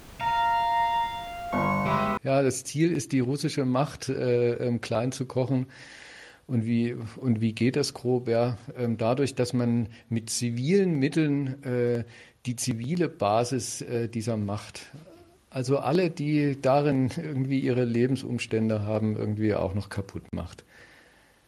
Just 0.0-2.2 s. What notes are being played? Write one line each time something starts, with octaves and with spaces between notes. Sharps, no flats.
F5 A#5
G1 C#6
G#3 G4 B4 E5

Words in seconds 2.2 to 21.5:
Ja, das Ziel ist, die russische Macht äh, ähm, klein zu kochen. Und wie, und wie geht das grob? Ja, ähm, dadurch, dass man mit zivilen Mitteln äh, die zivile Basis äh, dieser Macht, also alle, die darin irgendwie ihre Lebensumstände haben, irgendwie auch noch kaputt macht.